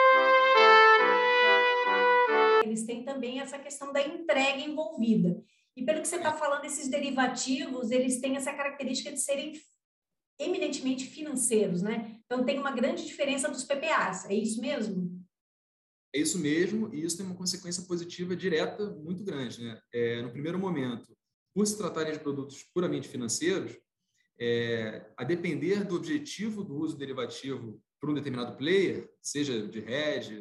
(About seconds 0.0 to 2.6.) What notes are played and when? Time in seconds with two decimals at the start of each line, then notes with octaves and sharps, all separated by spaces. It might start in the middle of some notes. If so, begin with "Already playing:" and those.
Already playing: C5
0.13 C4 E4 G4
0.55 A3 E4 G4 A4
0.99 G3 C4 E4 G4 B4
1.41 A3 E4 G4
1.84 G3 D4 F#4 B4
2.28 A3 D4 F#4 A4